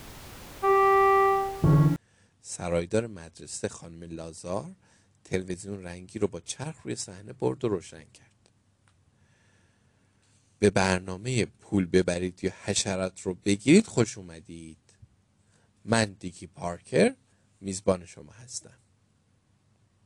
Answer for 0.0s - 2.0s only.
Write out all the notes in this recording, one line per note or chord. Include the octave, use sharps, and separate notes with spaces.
G4
D3 E3 C#4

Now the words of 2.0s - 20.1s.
سرایدار مدرسه خانم لازار تلویزیون رنگی رو با چرخ روی صحنه برد و روشن کرد. به برنامه پول ببرید یا حشرت رو بگیرید خوش اومدید. من دیکی پارکر میزبان شما هستم.